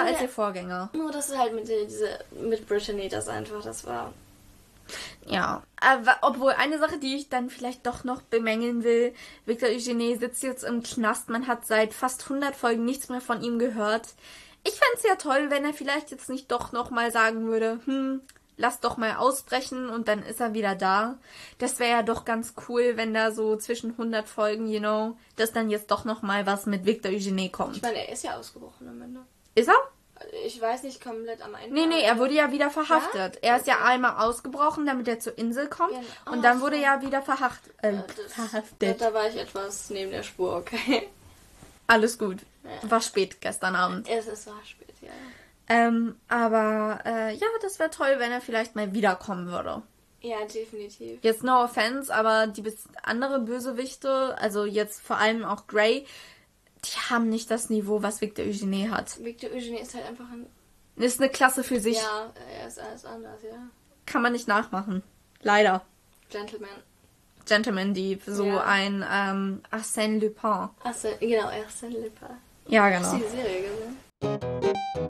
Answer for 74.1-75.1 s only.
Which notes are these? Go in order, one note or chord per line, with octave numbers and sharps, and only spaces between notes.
D2 C#3 G#3 A4 D#5
E2 B2
G#3 A3 C4 G4 A4 A#4
G5
E2 D#3 B3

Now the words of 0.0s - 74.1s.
Nee. als ihr Vorgänger. Nur das halt mit, diese, mit Brittany, das einfach, das war. Ja. Aber, obwohl eine Sache, die ich dann vielleicht doch noch bemängeln will, Victor Eugenie sitzt jetzt im Knast. Man hat seit fast 100 Folgen nichts mehr von ihm gehört. Ich fände es ja toll, wenn er vielleicht jetzt nicht doch noch mal sagen würde, hm, lass doch mal ausbrechen und dann ist er wieder da. Das wäre ja doch ganz cool, wenn da so zwischen 100 Folgen, you know, dass dann jetzt doch noch mal was mit Victor Eugenie Ich kommt. meine, er ist ja ausgebrochen am Ende. Ist er? Ich weiß nicht komplett am Ende. Nee, nee, er wurde ja wieder verhaftet. Er ist ja einmal ausgebrochen, damit er zur Insel kommt. Genau. Und dann wurde er wieder verhaft, äh, Das, da, verhaftet. da war ich etwas neben der Spur, okay. Alles gut. War spät gestern Abend. Es, es war spät, ja. Ähm, aber äh, ja, das wäre toll, wenn er vielleicht mal wiederkommen würde. Ja, definitiv. Jetzt no offense, aber die andere Bösewichte, also jetzt vor allem auch Grey, die haben nicht das Niveau, was Victor Eugenie hat. Victor Eugenie ist halt einfach ein. Ist eine Klasse für sich. Ja, er ist alles anders, ja. Kann man nicht nachmachen. Leider. Gentleman. Gentleman Dieb, so Ja. ein ähm, Arsène Lupin. Achso, genau, Arsène Lupin. Ja, Hast du genau. die Serie gesehen?